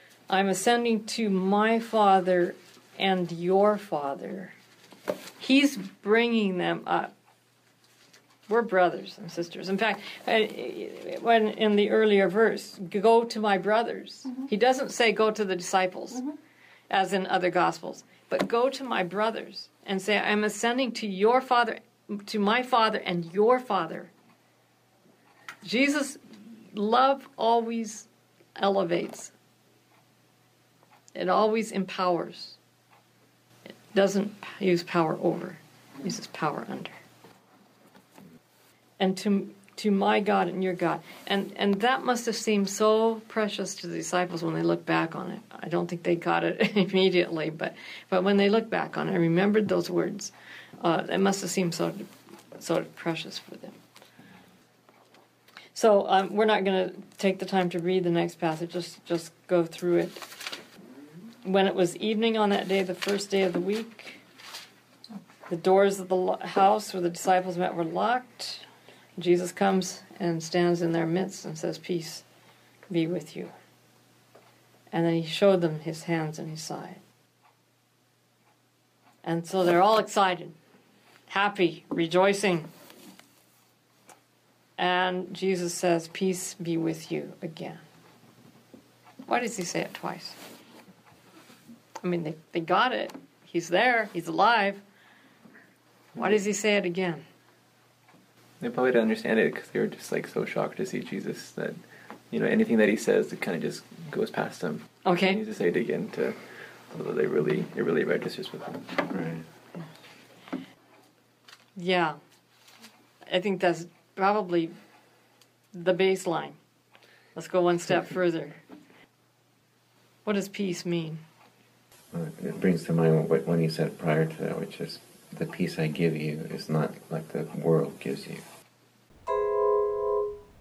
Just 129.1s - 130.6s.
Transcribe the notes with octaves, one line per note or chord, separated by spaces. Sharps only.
G#4 B4 C5 E5 B5 C6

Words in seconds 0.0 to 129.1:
I'm ascending to my father and your father, he's bringing them up. We're brothers and sisters. In fact, when in the earlier verse, go to my brothers, mm-hmm. he doesn't say go to the disciples, mm-hmm. as in other gospels, but go to my brothers and say, I'm ascending to your father, to my father and your father. Jesus' love always elevates. It always empowers. It doesn't use power over. It uses power under. And to to my God and your God. And and that must have seemed so precious to the disciples when they look back on it. I don't think they got it immediately, but but when they look back on it, remembered those words. Uh, it must have seemed so so precious for them. So um, we're not going to take the time to read the next passage. Just just go through it. When it was evening on that day, the first day of the week, the doors of the house where the disciples met were locked. Jesus comes and stands in their midst and says, "Peace be with you." And then he showed them his hands and his side. And so they're all excited, happy, rejoicing. And Jesus says, Peace be with you again. Why does he say it twice? I mean, they, they got it. He's there, he's alive. Why does he say it again? They probably didn't understand it because they were just like so shocked to see Jesus that, you know, anything that he says, it kind of just goes past them. Okay. He needs to say it again to, so that they really, it really registers with them. Right. Yeah. I think that's probably the baseline. Let's go one step further. What does peace mean? Well, it brings to mind what when he said prior to that, which is the peace I give you is not like the world gives you.